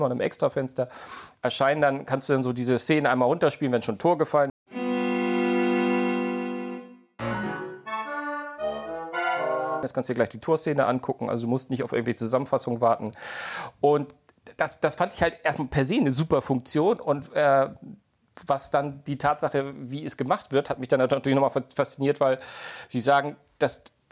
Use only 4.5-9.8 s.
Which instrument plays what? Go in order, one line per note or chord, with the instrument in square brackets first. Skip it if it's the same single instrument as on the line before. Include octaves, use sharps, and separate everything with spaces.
[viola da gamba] G3 B3 F4
[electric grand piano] A#1 A#2 C#5
[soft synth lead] G#3 [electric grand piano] A#5 F#6
[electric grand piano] C#3 E3 [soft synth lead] F#4
[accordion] A3 A5 C#6
D4
D2 D#5
E3
F3 F4 F5 F#5 B5
C3 D#3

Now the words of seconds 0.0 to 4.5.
in einem Extrafenster erscheinen, dann kannst du dann so diese Szene einmal runterspielen, wenn schon ein Tor gefallen